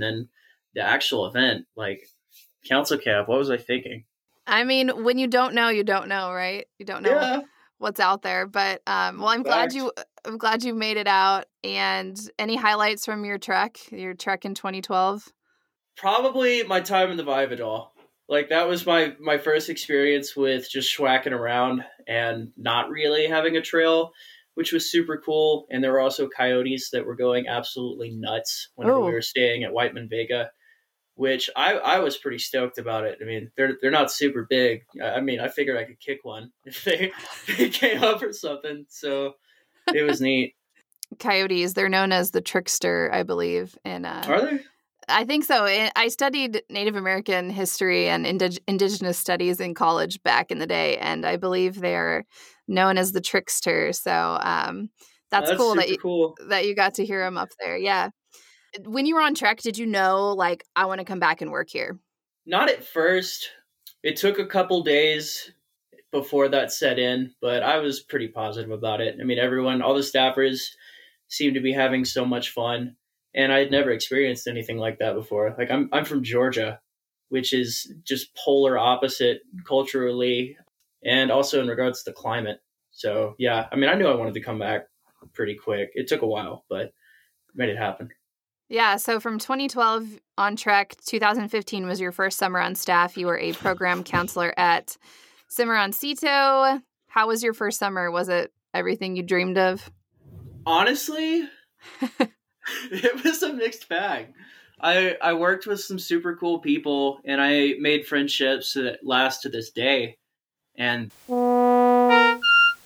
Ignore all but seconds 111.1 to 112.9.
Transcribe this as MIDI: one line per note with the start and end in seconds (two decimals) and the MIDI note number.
111.30 112.39 59
112.10 112.31 70
112.43 112.69 89